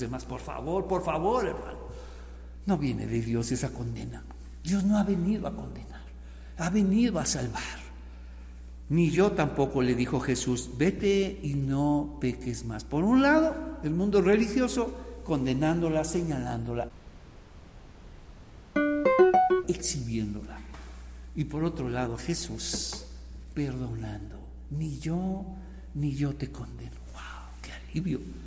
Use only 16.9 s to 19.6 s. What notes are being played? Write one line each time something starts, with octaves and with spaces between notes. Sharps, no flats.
D4
C5
F#4
F#5
F#4